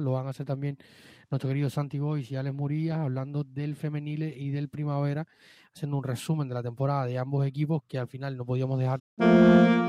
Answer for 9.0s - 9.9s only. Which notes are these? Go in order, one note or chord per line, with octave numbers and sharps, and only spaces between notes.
F3 A3 A#3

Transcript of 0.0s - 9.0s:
lo van a hacer también nuestro querido Santi Boys y Alex Murillas, hablando del femenile y del primavera, haciendo un resumen de la temporada de ambos equipos, que al final no podíamos dejar